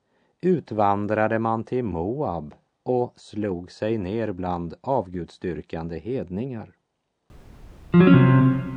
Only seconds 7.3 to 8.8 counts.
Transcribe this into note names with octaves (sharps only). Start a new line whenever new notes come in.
F3
F#3
C#4
C3